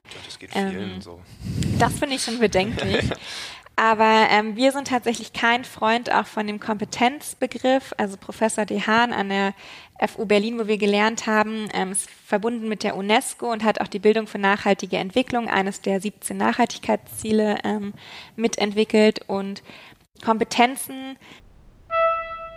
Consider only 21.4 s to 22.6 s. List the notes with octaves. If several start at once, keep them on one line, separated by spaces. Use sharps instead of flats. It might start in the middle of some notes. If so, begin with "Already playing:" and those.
E5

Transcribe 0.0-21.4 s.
Ja, das geht vielen ähm, so. Das finde ich schon bedenklich. Aber ähm, wir sind tatsächlich kein Freund auch von dem Kompetenzbegriff. Also Professor Dehan an der FU Berlin, wo wir gelernt haben, ähm, ist verbunden mit der UNESCO und hat auch die Bildung für nachhaltige Entwicklung, eines der 17 Nachhaltigkeitsziele, ähm, mitentwickelt. Und Kompetenzen